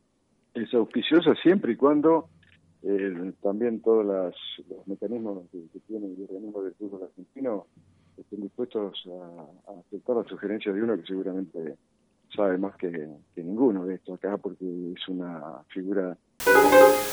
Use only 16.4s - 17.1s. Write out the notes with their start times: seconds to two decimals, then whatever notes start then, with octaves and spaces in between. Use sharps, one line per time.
16.47 B4
16.55 G#4
16.64 G#5
16.72 C5
16.81 G#4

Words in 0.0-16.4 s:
es auspiciosa siempre y cuando eh, también todos los mecanismos que, tiene el organismo del fútbol argentino estén dispuestos a, aceptar las sugerencias de uno que seguramente sabe más que, ninguno de esto acá porque es una figura